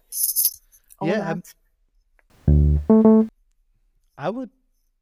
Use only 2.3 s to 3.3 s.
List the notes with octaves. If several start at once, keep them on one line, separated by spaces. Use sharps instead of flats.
D2
A3
A3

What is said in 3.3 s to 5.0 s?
I would,